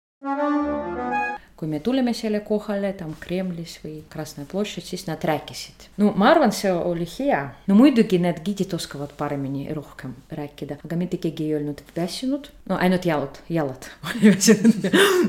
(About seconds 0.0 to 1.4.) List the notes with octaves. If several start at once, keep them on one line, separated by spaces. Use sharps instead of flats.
C#4
D4
D2
F3
B3
G#5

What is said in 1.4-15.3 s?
kui me tulime selle kohale tam Kremlis või Krasnõja plošid, siis nad rääkisid. no ma arvan, see oli hea. no muidugi need gidid oskavad paremini rohkem rääkida, aga mitte keegi ei olnud väsinud. no ainult jalad, jalad oli väsinud